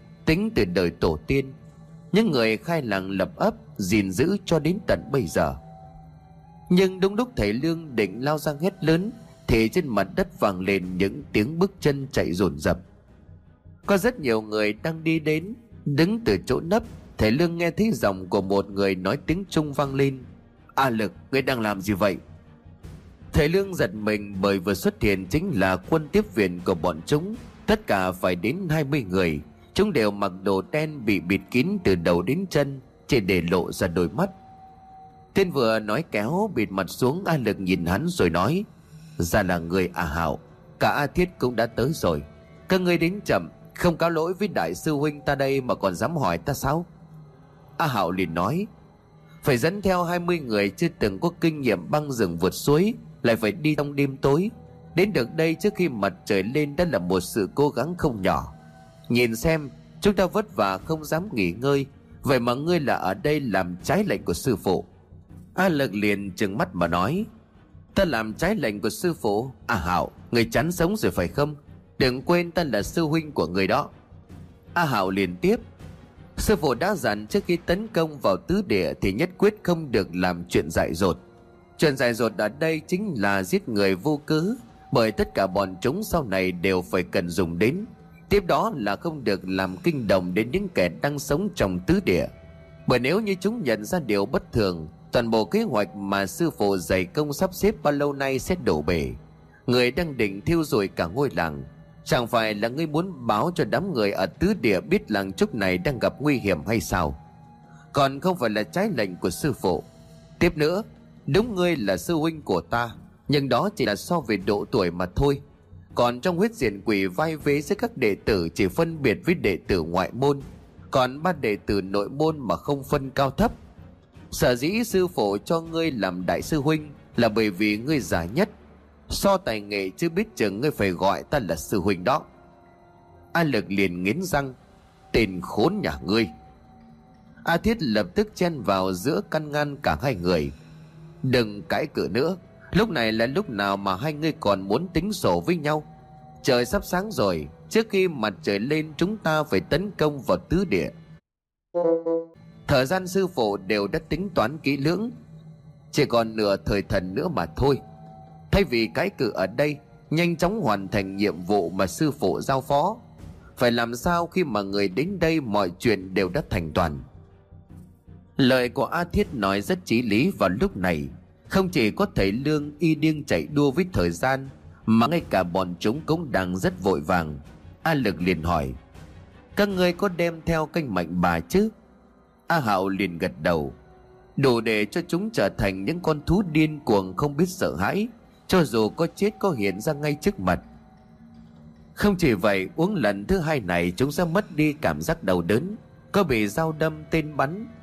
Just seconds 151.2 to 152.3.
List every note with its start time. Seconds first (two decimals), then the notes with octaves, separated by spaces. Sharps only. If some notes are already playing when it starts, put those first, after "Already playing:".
151.75 F3
151.83 E3
152.06 E3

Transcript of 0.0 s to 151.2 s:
Tính từ đời tổ tiên. Những người khai làng lập ấp, gìn giữ cho đến tận bây giờ. Nhưng đúng lúc thầy Lương định lao ra hét lớn, thì trên mặt đất vang lên những tiếng bước chân chạy rồn rập có rất nhiều người đang đi đến, đứng từ chỗ nấp. Thầy Lương nghe thấy giọng của một người nói tiếng Trung vang lên. A Lực, ngươi đang làm gì vậy? Thầy Lương giật mình bởi vừa xuất hiện chính là quân tiếp viện của bọn chúng. Tất cả phải đến 20 người. Chúng đều mặc đồ đen bị bịt kín từ đầu đến chân, Chỉ để lộ ra đôi mắt. Tên vừa nói kéo bịt mặt xuống A Lực nhìn hắn rồi nói, Ra là người A Hảo Cả A Thiết cũng đã tới rồi. Các ngươi đến chậm, Không cáo lỗi với đại sư huynh ta đây mà còn dám hỏi ta sao? A Hảo liền nói, Phải dẫn theo 20 người chưa từng có kinh nghiệm băng rừng vượt suối lại phải đi trong đêm tối. Đến được đây trước khi mặt trời lên đã là một sự cố gắng không nhỏ. Nhìn xem, Chúng ta vất vả không dám nghỉ ngơi. Vậy mà ngươi là ở đây làm trái lệnh của sư phụ. A lực liền trừng mắt mà nói, Ta làm trái lệnh của sư phụ? À Hảo Người chán sống rồi phải không? Đừng quên ta là sư huynh của người đó. A Hảo liền tiếp, Sư phụ đã dặn trước khi tấn công vào tứ địa Thì nhất quyết không được làm chuyện dại dột. Chuyện dại dột ở đây chính là giết người vô cớ, Bởi tất cả bọn chúng sau này đều phải cần dùng đến. Tiếp đó là không được làm kinh động đến những kẻ đang sống trong tứ địa. Bởi nếu như chúng nhận ra điều bất thường, Toàn bộ kế hoạch mà sư phụ dày công sắp xếp bao lâu nay sẽ đổ bể. Người đang định thiêu rồi cả ngôi làng, Chẳng phải là ngươi muốn báo cho đám người ở tứ địa biết làng trúc này đang gặp nguy hiểm hay sao? Còn không phải là trái lệnh của sư phụ. Tiếp nữa Đúng ngươi là sư huynh của ta, Nhưng đó chỉ là so về độ tuổi mà thôi. Còn trong huyết diện quỷ vai vế giữa các đệ tử Chỉ phân biệt với đệ tử ngoại môn, Còn ba đệ tử nội môn mà không phân cao thấp. Sở dĩ sư phụ cho ngươi làm đại sư huynh Là bởi vì ngươi già nhất. So tài nghệ chứ biết chừng ngươi phải gọi ta là sư huynh đó. A lực liền nghiến răng, Tên khốn nhà ngươi. A thiết lập tức chen vào giữa căn ngăn cả hai người. Đừng cãi cự nữa. Lúc này là lúc nào mà hai người còn muốn tính sổ với nhau? Trời sắp sáng rồi, Trước khi mặt trời lên, chúng ta phải tấn công vào tứ địa.